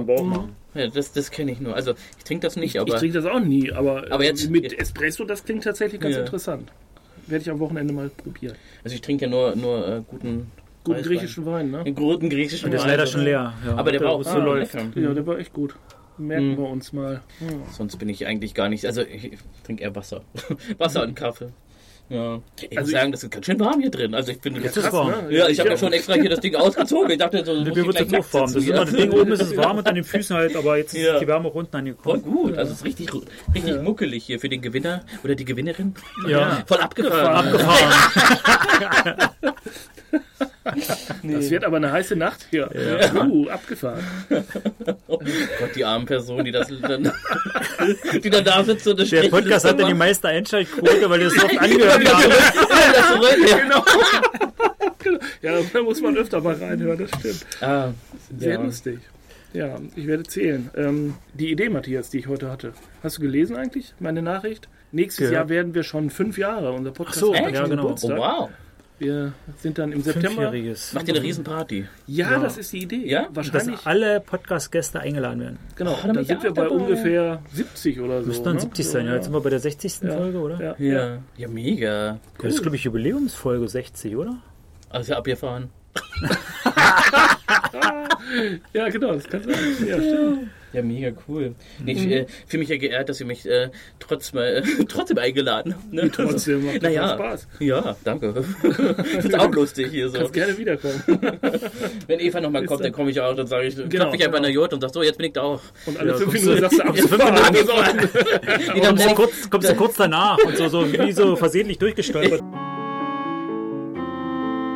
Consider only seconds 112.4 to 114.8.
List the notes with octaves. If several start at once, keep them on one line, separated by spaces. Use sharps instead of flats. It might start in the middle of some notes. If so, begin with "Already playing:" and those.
Already playing: F#3 D4
D3 C#4
A3
D4
E3
A3
C#3
F2 C4
E3
A3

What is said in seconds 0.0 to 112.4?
Machen. Ja, das, das kenne ich nur. Also, ich trinke das nicht, Ich aber. trinke das auch nie, aber, Aber äh, jetzt- mit Espresso, das klingt tatsächlich ganz Ja. interessant. Werde ich am Wochenende mal probieren. Also, ich trinke ja nur, nur äh, guten. Guten griechischen Wein, ne? Den guten griechischen Der ist Wein, leider schon leer. Ja. Aber der war auch so läuft. lecker. Ja, der war echt gut. Merken Mhm. wir uns mal. Ja. Sonst bin ich eigentlich gar nicht. Also, ich trinke eher Wasser. Wasser und Kaffee. Ja. Ich muss Also ich- sagen, das ist ganz schön warm hier drin. Also, ich bin. Jetzt ist es warm. ne? ja, ich habe ja schon extra hier das Ding ausgezogen. Ich dachte, so. muss ich wird jetzt auch warm. Das ist sitzen immer das hier. Ding oben ist es warm und an den Füßen halt, aber jetzt Ja. ist die Wärme auch unten Voll angekommen. gut. Also, es ist richtig, richtig muckelig hier für den Gewinner oder die Gewinnerin. Ja. Voll abgefahren. Abgefahren. Das wird aber eine heiße Nacht hier. Uh, abgefahren. Oh Gott, die armen Personen, die das dann, die dann da sitzen und Der Podcast hat ja die meiste Einschaltquote, weil wir es oft angehört haben. Ja. Genau. Ja, da muss man öfter mal reinhören, das stimmt. Ah, Sehr ja. lustig. Ja, ich werde zählen. Ähm, die Idee, Matthias, die ich heute hatte. Hast du gelesen eigentlich, meine Nachricht? Nächstes Gehört. Jahr werden wir schon fünf Jahre. Unser Podcast Ach so, hat ja, genau. Oh, wow. Wir sind dann im September. Macht ihr eine Riesenparty? Ja, Ja. das ist die Idee. Ja? Dass Wahrscheinlich. alle Podcast-Gäste eingeladen werden. genau. Ah, da bin da ich sind wir bei dabei. ungefähr 70 oder so. Müsste dann ne? 70 So, sein. Ja, jetzt sind wir bei der 60. Ja. Folge, oder? Ja, ja. Mega. Das ist, glaube ich, Jubiläumsfolge 60, oder? Also abgefahren. ja, genau, das kann sein. Ja, stimmt. Ja, mega cool. Nee, Ich äh, fühle mich ja geehrt, dass ihr mich äh, trotz mal, äh, trotzdem eingeladen habt. Ne? Trotzdem macht das naja, Spaß. Ja, danke. ist auch lustig hier so. Kannst gerne wiederkommen. Wenn Eva nochmal kommt, dann- dann komme ich auch, dann sage ich, Genau, klopfe ich einfach genau. an der Jurt und sag so, jetzt bin ich da auch. Und alle Ja, fünf Minuten sagst du Ja, fünf. Minuten Die dann Kommst kurz, kommst du kurz danach und so, so wie so versehentlich durchgestolpert